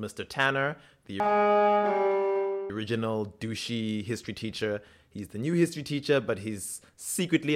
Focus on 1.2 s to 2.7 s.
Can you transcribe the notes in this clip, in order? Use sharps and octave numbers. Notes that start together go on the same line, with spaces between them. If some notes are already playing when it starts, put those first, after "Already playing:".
Already playing: G#3
G3